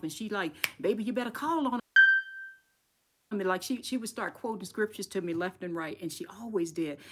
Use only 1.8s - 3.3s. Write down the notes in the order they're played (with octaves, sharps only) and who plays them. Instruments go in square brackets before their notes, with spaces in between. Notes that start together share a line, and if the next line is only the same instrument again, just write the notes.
[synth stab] G6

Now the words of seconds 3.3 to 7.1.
And like she, she would start quoting scriptures to me left and right. And she always did.